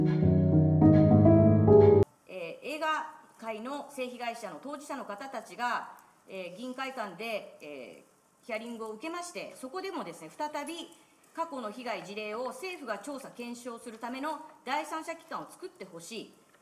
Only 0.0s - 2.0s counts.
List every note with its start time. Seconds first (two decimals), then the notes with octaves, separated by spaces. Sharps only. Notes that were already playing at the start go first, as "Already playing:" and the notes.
Already playing: D#3 F#3
0.22 F#2
0.52 D#3
0.81 G#2 D#4
1.10 G#2
1.25 E4
1.39 A3
1.68 G2 G#4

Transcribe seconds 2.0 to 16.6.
えー、映画界の性被害者の当事者の方たちが、えー、議員会館で、えー、ヒアリングを受けまして、そこでもですね、再び過去の被害事例を政府が調査、検証するための第三者機関を作ってほしい。